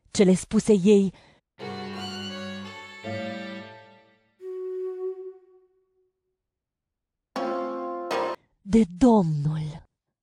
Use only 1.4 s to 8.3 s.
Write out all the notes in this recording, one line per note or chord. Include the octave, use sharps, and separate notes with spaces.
G2 C3 F#4 G#4 A#4
F#4 F#5 F6 F#6
C#5
A4
A2 G3 D5 F5
F#4
C4 C#4 F4
G3 A#3 D#4 C5 D#5